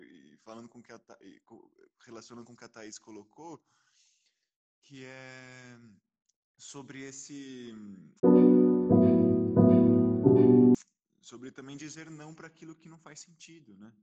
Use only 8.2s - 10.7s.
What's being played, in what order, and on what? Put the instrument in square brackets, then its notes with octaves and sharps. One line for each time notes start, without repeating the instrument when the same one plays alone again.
[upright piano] F#3 B3 D4
A2 F#3 B3 E4
A2 F#3 B3 E4
B2 G3 D4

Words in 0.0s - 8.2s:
e falando com que a, relacionando com o que a Thaís colocou, que é sobre esse